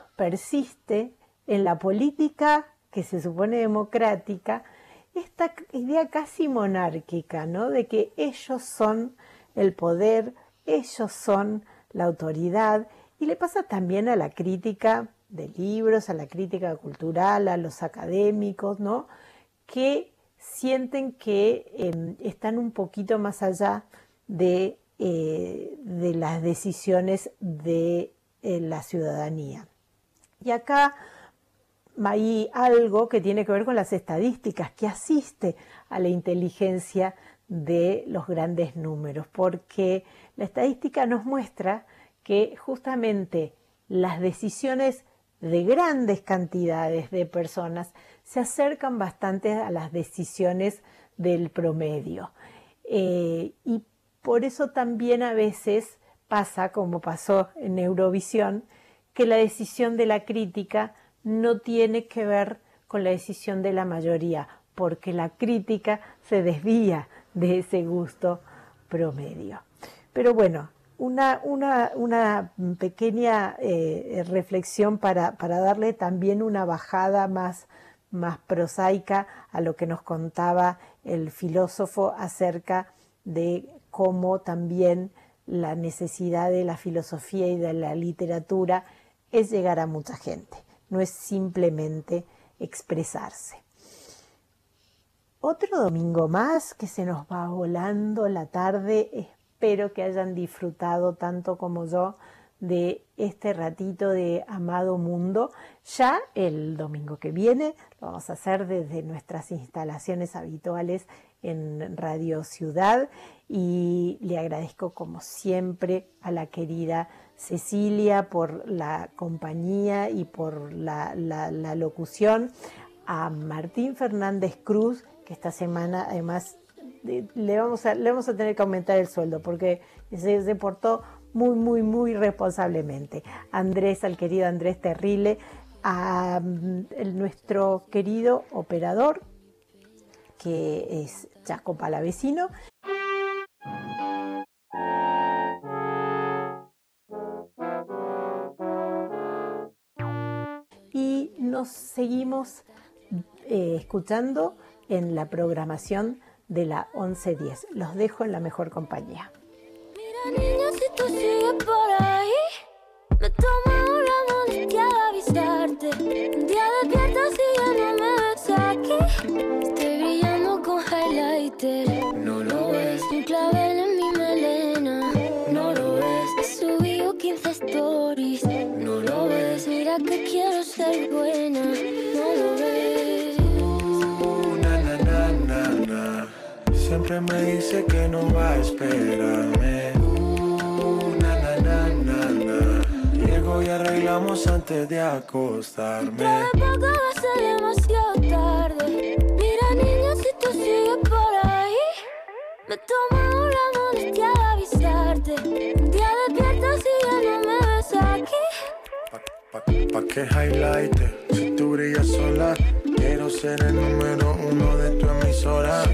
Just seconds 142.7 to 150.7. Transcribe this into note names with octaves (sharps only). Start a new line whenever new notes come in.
G4
C#2 G2 A#2 G#5
G3 D4 B4
F2 A3 C#4 G5 G#5 A#5
C#3 F#3 G#4 A4
F2 G#3
F3 B3 E4
C#3 F#3 G3 B3 F#4 G4
F#3 E4
G#2 D3 A3 F4 G#4
A#2 D4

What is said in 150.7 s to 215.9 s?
y nos seguimos eh, escuchando en la programación de la 1110. Los dejo en la mejor compañía. Mira, si tú sigues por ahí, No lo ves. Un clavel en mi melena. No lo ves. He subido 15 stories. No lo ves. Mira que quiero ser buena. No lo ves. Uh, na, na, na, na, na. Siempre me dice que no va a esperarme y arreglamos antes de acostarme. Dentro de poco va a ser demasiado tarde. Mira, niña, si tú sigues por ahí, me tomo una molestia de avisarte. Un día despierta si ya no me ves aquí. Pa, pa, pa que highlight, si tú brillas sola. Quiero ser el número uno de tu emisora.